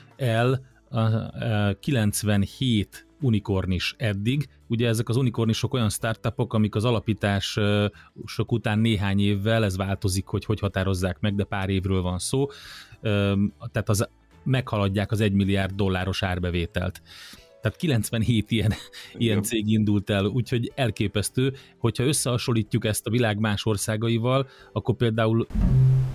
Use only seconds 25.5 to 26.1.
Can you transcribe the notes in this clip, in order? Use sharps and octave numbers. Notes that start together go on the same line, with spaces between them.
A#3
F#3
C3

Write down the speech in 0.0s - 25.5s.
el a, a 97 unikornis eddig. Ugye ezek az unikornisok olyan startupok, amik az alapítás sok után néhány évvel, ez változik, hogy hogy határozzák meg, de pár évről van szó, tehát az meghaladják az 1 milliárd dolláros árbevételt. Tehát 97 ilyen, ilyen cég indult el, úgyhogy elképesztő, hogyha összehasonlítjuk ezt a világ más országaival, akkor például